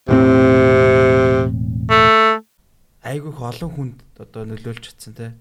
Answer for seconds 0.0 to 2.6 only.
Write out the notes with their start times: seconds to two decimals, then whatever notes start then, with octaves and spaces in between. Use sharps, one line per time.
0.09 E1 A2 C3 C4
1.90 A3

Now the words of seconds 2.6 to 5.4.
айгүйх олон хүнд одоо нөлөөлж чадсан.